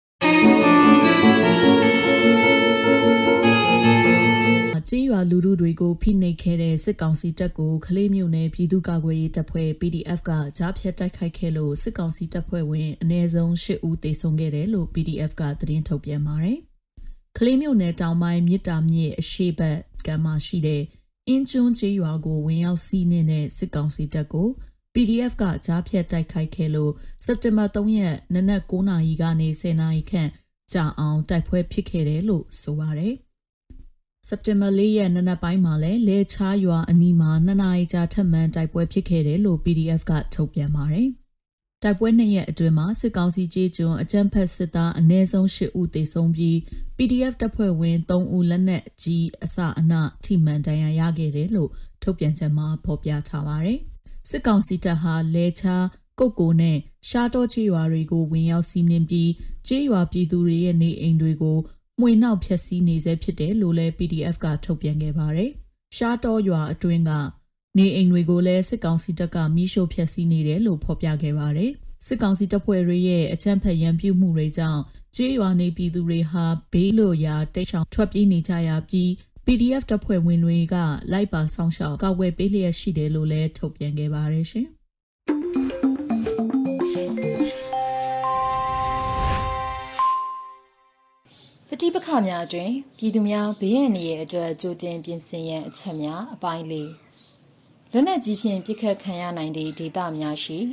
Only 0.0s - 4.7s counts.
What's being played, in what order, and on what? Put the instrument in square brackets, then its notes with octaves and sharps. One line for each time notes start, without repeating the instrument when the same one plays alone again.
[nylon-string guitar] F3 [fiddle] D#4
[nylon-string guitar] A3 C#4 F#4 B4
[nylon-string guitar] F3 [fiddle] D4
[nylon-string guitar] A3 C#4 F#4 B4
[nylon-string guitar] F3 [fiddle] E4
[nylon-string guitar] A3 C#4 F#4 B4
[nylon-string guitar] F3 [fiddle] A#4
[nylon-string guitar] A3 C#4 F#4 B4
[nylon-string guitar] A#3 [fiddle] A4
[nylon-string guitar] C#4 F4 A#4
A#3
C#4 F4 A#4
A#3
C#4 F4 A#4
A#3
C#4 F4 A#4
[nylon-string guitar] A#2 [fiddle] G#4
[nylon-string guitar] F3 A#3
[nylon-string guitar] A#2 [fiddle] A4
[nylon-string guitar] F3 A#3
A#2
F3 A#3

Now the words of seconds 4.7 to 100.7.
ကြေးရွာလူထုတွေကိုဖိနှိပ်ခဲ့တဲ့စစ်ကောင်စီတပ်ကိုခလေးမြို့နယ်ပြည်သူ့ကာကွယ်ရေးတပ်ဖွဲ့ PDF ကကြားဖြတ်တိုက်ခိုက်ခဲ့လို့စစ်ကောင်စီတပ်ဖွဲ့ဝင်အ ਨੇ ဆုံး၈ဦးသေဆုံးခဲ့တယ်လို့ PDF ကသတင်းထုတ်ပြန်ပါတယ်။ ခလေးမြို့နယ်တောင်ပိုင်းမြစ်တာမြစ်အရှိတ်ဘက်ကမ်းမှာရှိတဲ့အင်းကျွန်းကျေးရွာကိုဝင်ရောက်စီးနှင်းတဲ့စစ်ကောင်စီတပ်ကို PDF ကကြားဖြတ်တိုက်ခိုက်ခဲ့လို့ စက်တင်ဘာ3ရက်နနက်9နာရီကနေ10နာရီခန့် ကြာအောင်တိုက်ပွဲဖြစ်ခဲ့တယ်လို့ဆိုပါတယ်။ စက်တင်ဘာ4ရက်နနက်ပိုင်းမှာလည်းလဲချားရွာအနီးမှာ2နာရီကြာထပ်မံတိုက်ပွဲဖြစ်ခဲ့တယ်လို့ PDF ကထုတ်ပြန်ပါတယ်။ တိုက်ပွဲနှစ်ရက်အတွင်းမှာစစ်ကောင်စီကြေးကျွန်းအကြမ်းဖက်စစ်သားအ ਨੇ ဆုံး၈ဦးသေဆုံးပြီး PDF တပ်ဖွဲ့ဝင်3ဦးလက်နက်ကြီးအစအန ထိမှန်ဒဏ်ရာရခဲ့တယ်လို့ထုတ်ပြန်ချက်မှာဖော်ပြထားပါတယ်။စစ်ကောင်စီတပ်ဟာလဲချာကုတ်ကိုနဲ့ရှားတော့ချေရွာတွေကိုဝင်ရောက်စီးနင်းပြီးချေရွာပြည်သူတွေရဲ့နေအိမ်တွေကို မှွေနှောက်ဖျက်ဆီးနေဆဲဖြစ်တယ်လို့လည်း PDF ကထုတ်ပြန်ခဲ့ပါတယ်။ ရှားတော့ရွာအတွင်းကနေအိမ်တွေကိုလည်းစစ်ကောင်စီတပ်ကမိရှို့ဖျက်ဆီးနေတယ်လို့ဖော်ပြခဲ့ပါတယ်။စစ်ကောင်စီတပ်ဖွဲ့တွေရဲ့အကြမ်းဖက်ရန်ပြုမှုတွေကြောင့်ကျေးရွာနေပြည်သူတွေဟာဘေးလွတ်ရာတိတ်ဆောင်ထွက်ပြေးနေကြရပြီး PDF တပ်ဖွဲ့ဝင်တွေက လိုက်ပါဆောင်ရှောက်ကောက်ွယ်ပေးလျက်ရှိတယ်လို့လည်းထုတ်ပြန်ခဲ့ပါတယ်ရှင်။ပဋိပက္ခများအတွင်ပြည်သူများဘေးရန်နေရအတွက်ကြိုတင်ပြင်ဆင်ရန်အချက်များအပိုင်းလေးလက်နက်ကြီးဖြင့်ပစ်ခတ်ခံရနိုင်သည့်ဒေသများရှိ